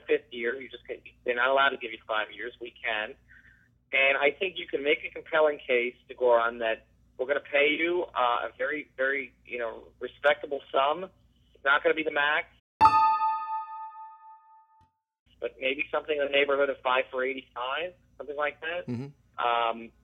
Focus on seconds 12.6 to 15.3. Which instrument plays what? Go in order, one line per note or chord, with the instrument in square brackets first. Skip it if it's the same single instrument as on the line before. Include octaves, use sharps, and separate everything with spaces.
[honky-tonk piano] A5 D#6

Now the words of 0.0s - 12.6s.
fifth year. You just they're not allowed to give you five years. We can. And I think you can make a compelling case to Goran that we're going to pay you uh, a very very you know respectable sum. It's not going to be the max